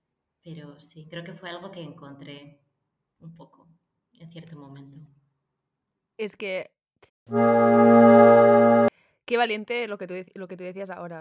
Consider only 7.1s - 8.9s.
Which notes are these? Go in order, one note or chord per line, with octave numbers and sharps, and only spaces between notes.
A#2 A#3 G#4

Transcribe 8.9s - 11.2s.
qué valiente lo que tú, lo que tú decías ahora.